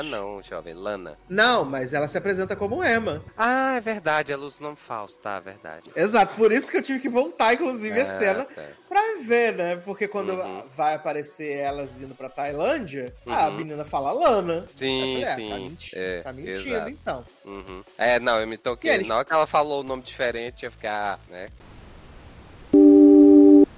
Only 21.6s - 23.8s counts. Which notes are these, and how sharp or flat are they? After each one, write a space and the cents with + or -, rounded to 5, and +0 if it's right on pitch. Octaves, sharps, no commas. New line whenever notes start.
D4 +0 G4 +10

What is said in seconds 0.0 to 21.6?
não, jovem, Lana. Não, mas ela se apresenta como Emma. Ah, é verdade, ela usa o nome falso, tá, é verdade. Exato, por isso que eu tive que voltar, inclusive, a Ah, cena tá. pra ver, né? Porque quando Uhum. vai aparecer elas indo pra Tailândia, a Uhum. menina fala Lana. Sim, falei, ah, sim. Tá, é, tá mentindo, exato. Então. Uhum. É, não, eu me toquei. Eles- Na hora que ela falou o nome diferente, eu fiquei, ah, né,